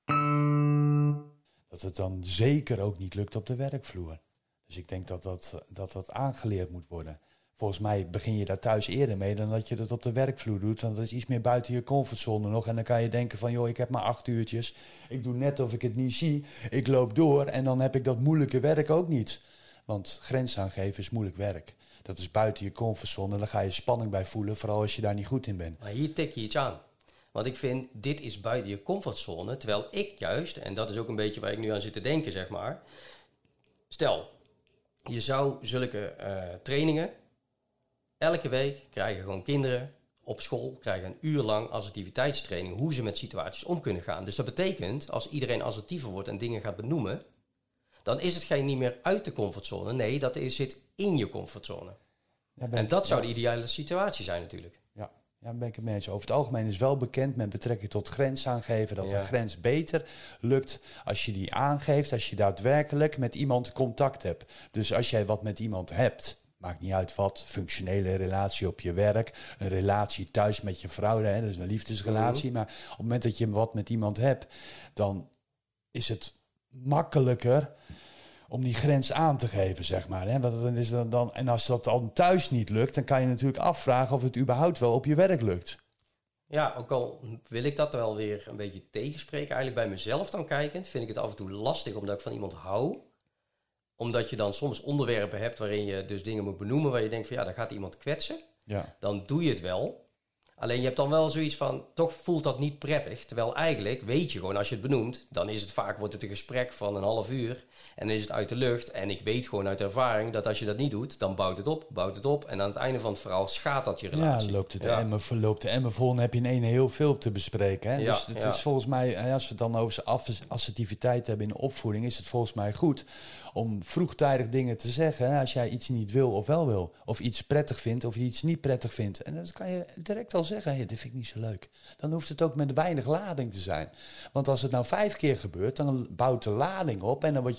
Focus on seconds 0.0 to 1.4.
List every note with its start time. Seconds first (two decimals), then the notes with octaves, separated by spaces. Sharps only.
0.09 D3 E6